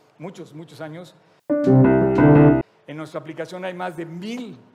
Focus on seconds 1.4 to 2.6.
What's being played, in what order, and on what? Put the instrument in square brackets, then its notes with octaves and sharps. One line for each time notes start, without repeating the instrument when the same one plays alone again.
[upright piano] D4
[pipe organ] C3 [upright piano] G3
[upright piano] C2
G3
[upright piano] C2 [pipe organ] D3
[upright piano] C2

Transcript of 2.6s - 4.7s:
en nuestra aplicación hay más de mil